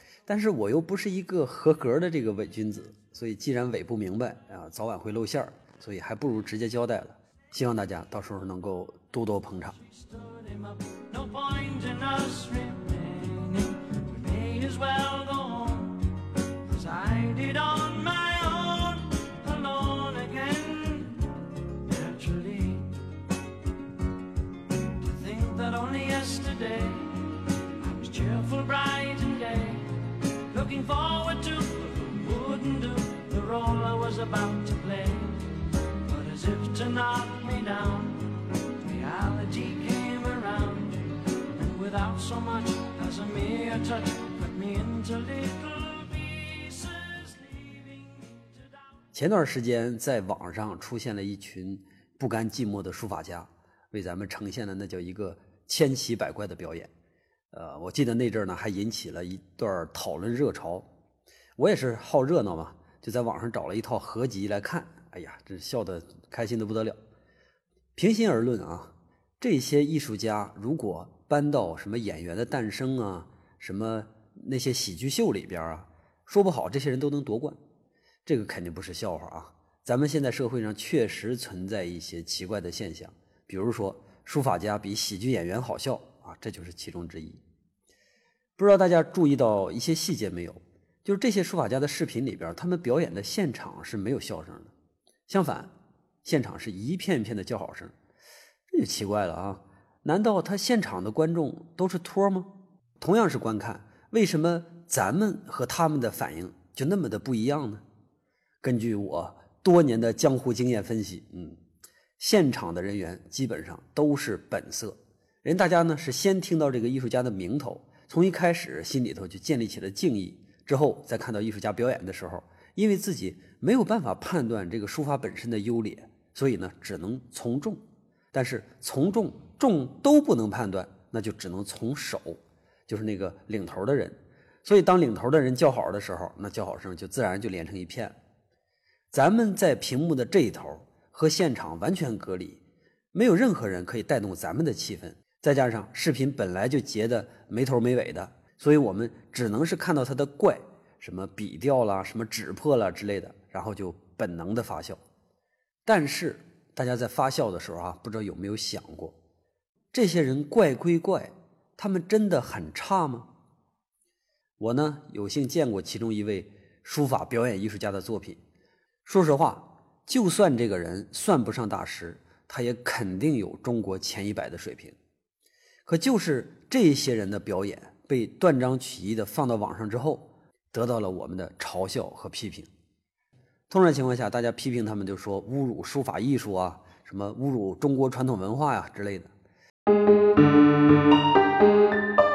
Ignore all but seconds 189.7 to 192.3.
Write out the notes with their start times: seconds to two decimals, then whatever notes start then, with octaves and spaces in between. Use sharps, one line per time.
189.87 G#3
190.07 G#3
190.37 D3
190.89 D3
191.11 A#5
191.35 G4
191.60 G#3
191.92 A6
192.18 D5